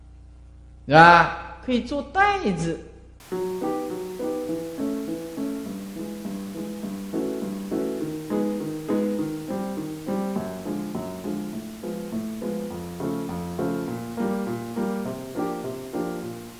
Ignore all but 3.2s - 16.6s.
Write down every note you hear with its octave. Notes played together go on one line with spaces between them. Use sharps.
F#3
B3 D#4 G4
F#3
B3 D#4 G4
E3
A3 C#4
E3
A3 C#4
G2
E3 G#3
G2
E3 G#3
G2
E3 A3 C#4 F#4
G2
E3 A3 C#4 F#4
D#3
G#3 B3 D#4 G#4
D#3
G#3 B3 D#4 G#4
D#3
G3 C4
D#3
G3 C4
F#2
D3 F3 G#3
F#2
D3 F3 G#3
A2
F3 G#3 B3
A2
F3 G#3 B3
F2
C#3 F3 A3
F2
C#3 F3 A3
A#2
G3 A#3
A#2
G3 A#3
C3
F3 A#3 D4 G4
C3
F3 A#3 D4 G4
A#2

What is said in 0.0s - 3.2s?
是吧？可以做袋子，